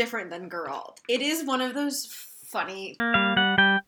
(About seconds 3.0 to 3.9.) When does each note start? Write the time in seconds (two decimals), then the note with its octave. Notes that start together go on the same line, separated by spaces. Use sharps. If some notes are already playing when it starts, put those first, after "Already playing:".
Already playing: A#3
3.14 G3 F5
3.36 G3 F#5
3.58 G3 G5